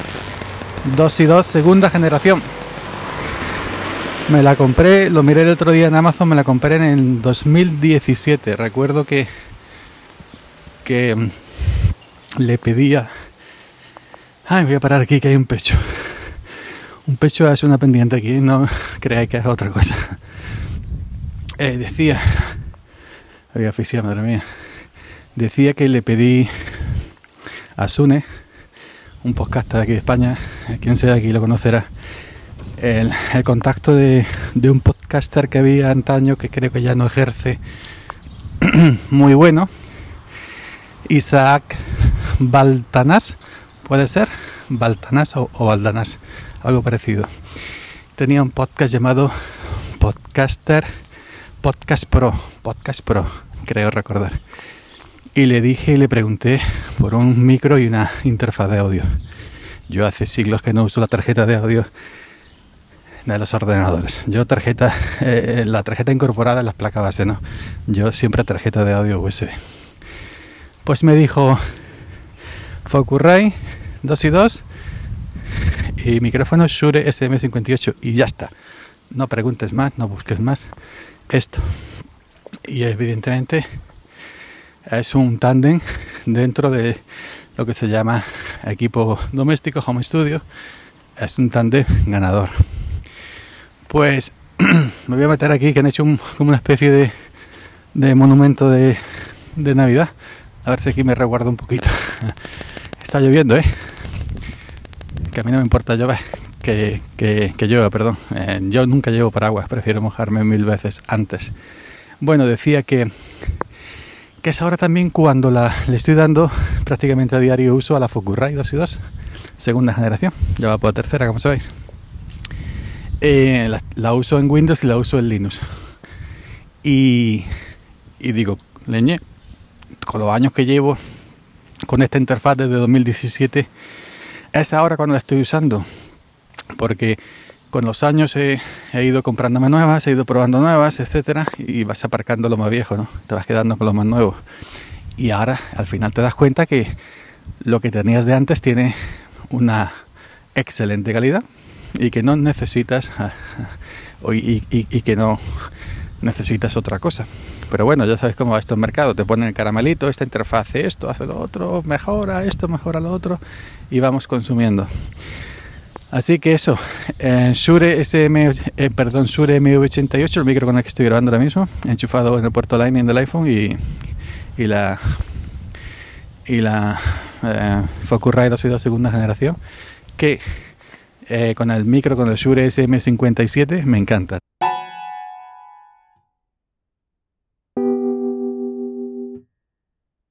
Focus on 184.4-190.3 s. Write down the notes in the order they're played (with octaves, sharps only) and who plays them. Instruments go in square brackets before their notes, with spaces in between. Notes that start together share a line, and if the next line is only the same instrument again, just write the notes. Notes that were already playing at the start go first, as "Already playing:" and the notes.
[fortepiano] F#5 G#5 A5 B5
[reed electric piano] B3 G4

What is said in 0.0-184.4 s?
2 y 2, segunda generación. Me la compré, lo miré el otro día en Amazon, me la compré en el 2017. Recuerdo que, que mm, le pedía Ay, voy a parar aquí que hay un pecho. Un pecho es una pendiente aquí, no creáis que es otra cosa. Eh, decía, había afición, madre mía. Decía que le pedí a Sune, un podcast de aquí de España, quien sea aquí lo conocerá, el, contacto de, de, un podcaster que había antaño que creo que ya no ejerce muy bueno, Isaac Baltanás puede ser Baltanás o, Baldanás, algo parecido. Tenía un podcast llamado Podcaster Podcast Pro, Podcast Pro, creo recordar. Y le dije y le pregunté por un micro y una interfaz de audio. Yo hace siglos que no uso la tarjeta de audio de los ordenadores. Yo tarjeta, eh, la tarjeta incorporada en las placas base, no. Yo siempre tarjeta de audio USB. Pues me dijo, Focusrite 2 y 2 y micrófono Shure SM58 y ya está. No preguntes más, no busques más. Esto. Y evidentemente es un tándem dentro de lo que se llama equipo doméstico, home studio. Es un tándem ganador. Pues me voy a meter aquí que han hecho como una especie de, monumento de, de Navidad. A ver si aquí me reguardo un poquito. Está lloviendo, ¿eh? Que a mí no me importa llover, que, que, que llueva, perdón. Eh, yo nunca llevo paraguas, prefiero mojarme mil veces antes. Bueno, decía que, que es ahora también cuando le estoy dando prácticamente a diario uso a la Focusrite 2 y 2, segunda generación. Ya va por tercera, como sabéis. Eh, la, la, uso en Windows y la uso en Linux. Y, y digo, leñe, con los años que llevo con esta interfaz desde 2017 es ahora cuando la estoy usando porque con los años he, ido comprándome nuevas, he ido probando nuevas, etcétera, y vas aparcando lo más viejo, ¿no? Te vas quedando con lo más nuevo. Y ahora al final te das cuenta que lo que tenías de antes tiene una excelente calidad y que no necesitas y, y que no necesitas otra cosa. Pero bueno, ya sabes cómo va esto en mercado. Te ponen el caramelito, esta interfaz esto, hace lo otro, mejora esto, mejora lo otro y vamos consumiendo. Así que eso, eh, Shure SM, eh, perdón, Shure MV88, el micro con el que estoy grabando ahora mismo, enchufado en el puerto Lightning del iPhone y, y la y la eh, Focusrite 2 segunda generación que eh, con el micro, con el Shure SM57, me encanta.